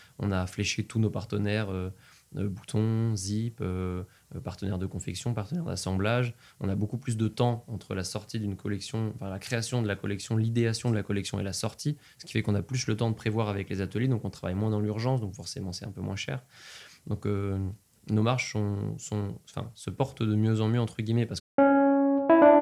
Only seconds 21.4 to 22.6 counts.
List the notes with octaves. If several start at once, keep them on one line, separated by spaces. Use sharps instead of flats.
C#4
E4
D4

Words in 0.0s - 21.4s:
On a fléché tous nos partenaires euh, boutons, zip, euh, euh, partenaire de confection, partenaire d'assemblage. On a beaucoup plus de temps entre la sortie d'une collection, enfin la création de la collection, l'idéation de la collection et la sortie, ce qui fait qu'on a plus le temps de prévoir avec les ateliers, donc on travaille moins dans l'urgence, donc forcément c'est un peu moins cher. Donc nos marches sont, sont, enfin, se portent de mieux en mieux, entre guillemets, parce